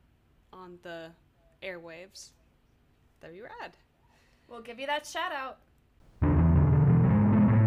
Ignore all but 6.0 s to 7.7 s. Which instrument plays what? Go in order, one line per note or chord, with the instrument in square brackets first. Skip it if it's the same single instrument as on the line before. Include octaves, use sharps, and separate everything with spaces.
[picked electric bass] E2 D3 D4
D3
E3
B2 D3
D3
B2 E3
F#3
G#2 G#3
B2
A3
G#3
A2 A3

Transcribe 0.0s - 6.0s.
on the airwaves, that'd be rad. We'll give you that shout out.